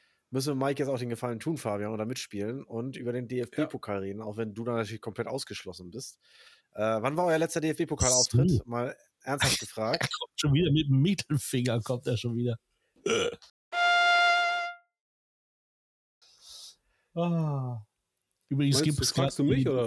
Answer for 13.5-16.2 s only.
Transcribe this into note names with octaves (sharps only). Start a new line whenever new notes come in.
F5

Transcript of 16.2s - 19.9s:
Ah. Übrigens Meinst gibt du, es fragst du mich oder?